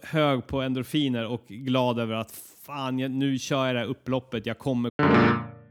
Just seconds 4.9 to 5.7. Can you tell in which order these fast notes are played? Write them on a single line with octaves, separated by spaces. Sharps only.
D3 F#2 G#3 A#3 A#2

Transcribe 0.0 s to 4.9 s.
hög på endorfiner och glad över att fan, jag, nu kör jag det här upploppet. Jag kommer